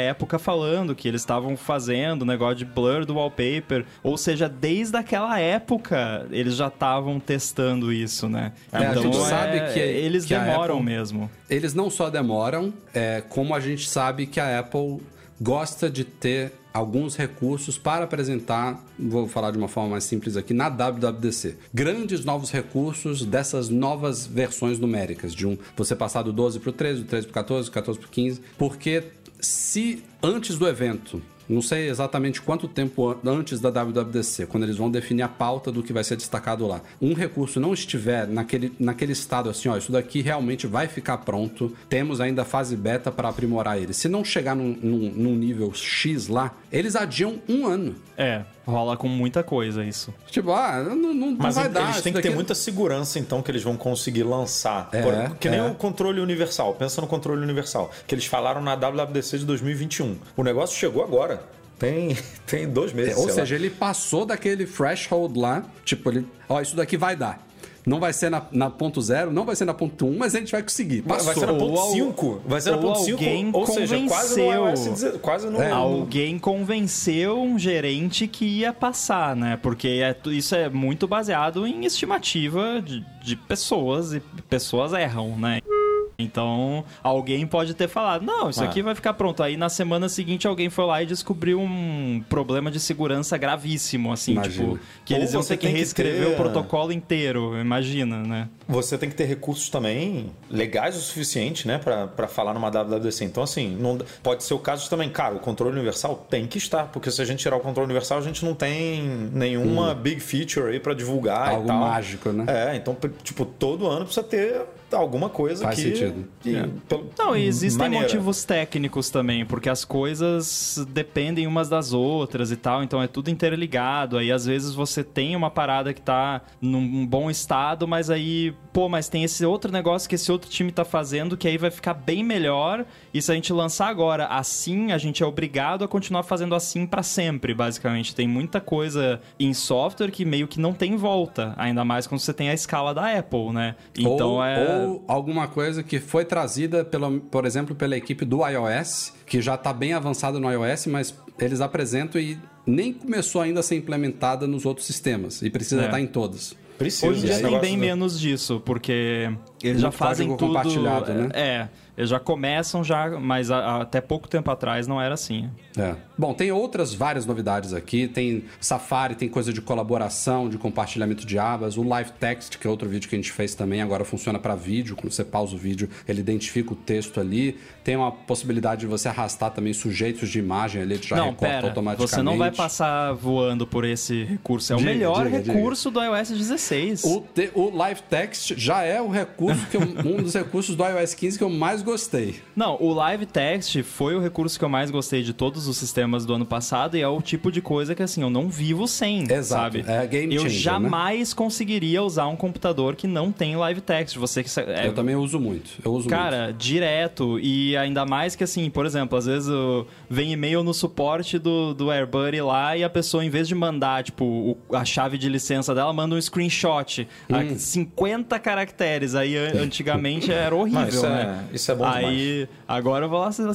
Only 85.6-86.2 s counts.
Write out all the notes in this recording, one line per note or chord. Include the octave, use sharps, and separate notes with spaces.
G#4